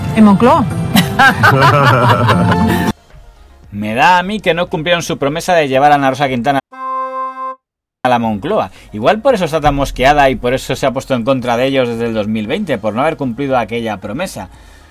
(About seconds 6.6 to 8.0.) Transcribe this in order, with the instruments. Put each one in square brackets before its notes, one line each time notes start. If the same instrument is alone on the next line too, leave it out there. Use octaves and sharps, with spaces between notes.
[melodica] C4 C5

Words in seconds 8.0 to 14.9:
a la Moncloa. Igual por eso está tan mosqueada y por eso se ha puesto en contra de ellos desde el 2020, por no haber cumplido aquella promesa.